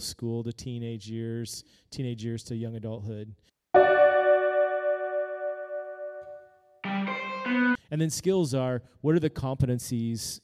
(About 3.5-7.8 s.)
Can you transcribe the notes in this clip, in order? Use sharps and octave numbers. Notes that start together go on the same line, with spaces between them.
F#4 D5
G3
C5
B3